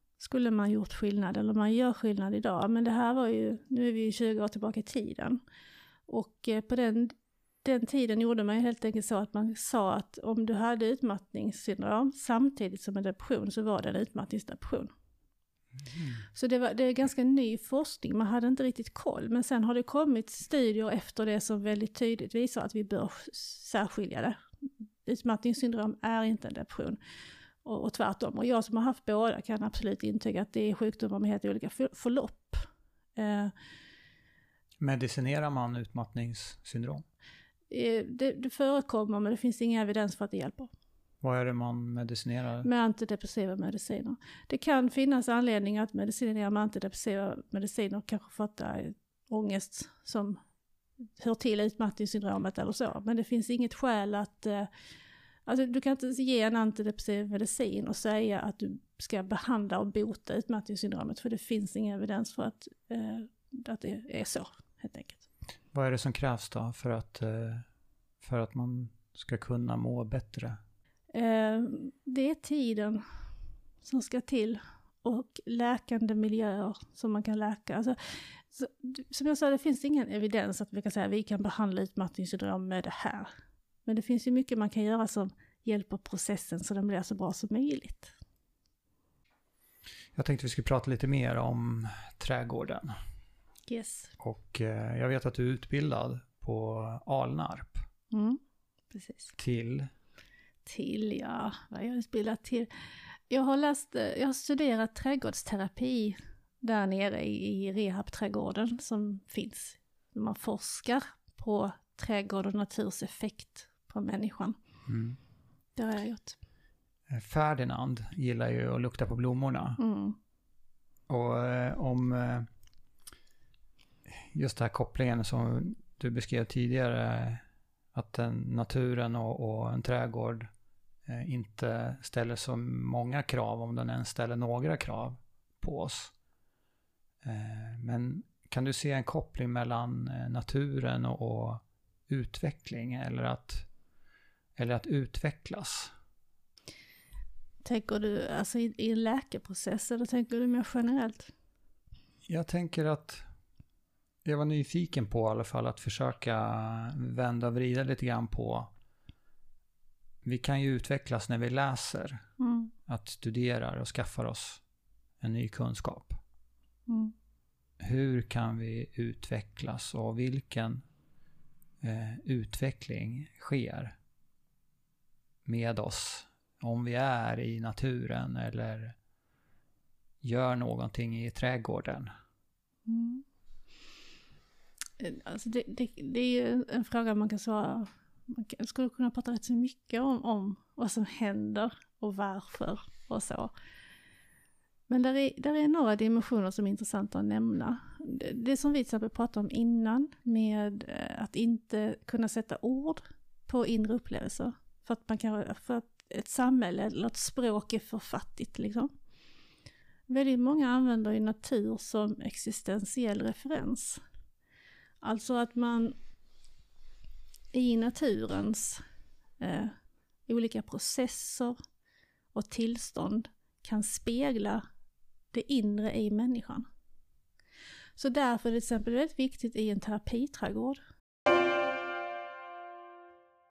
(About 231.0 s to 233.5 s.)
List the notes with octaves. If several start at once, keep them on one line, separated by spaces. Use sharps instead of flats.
F4 C5 D5 G5